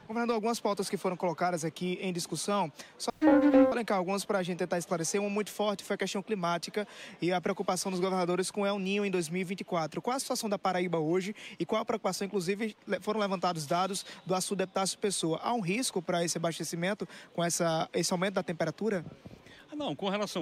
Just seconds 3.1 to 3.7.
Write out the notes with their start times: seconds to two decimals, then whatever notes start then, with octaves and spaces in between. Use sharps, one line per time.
3.22 D#4
3.27 C#4
3.31 C4 D4
3.42 D4
3.52 C4 C#4